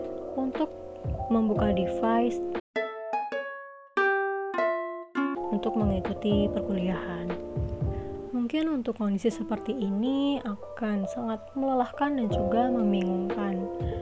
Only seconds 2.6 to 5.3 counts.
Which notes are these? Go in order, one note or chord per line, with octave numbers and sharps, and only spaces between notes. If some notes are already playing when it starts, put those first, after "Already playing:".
A4 E5
G#5
C#5
G4
F4 E5
C#4 F4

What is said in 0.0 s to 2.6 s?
untuk membuka device